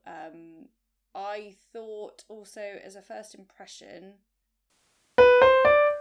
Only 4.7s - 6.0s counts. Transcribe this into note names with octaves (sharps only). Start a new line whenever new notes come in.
B4
C5
D5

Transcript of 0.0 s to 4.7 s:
Um, I thought also as a first impression,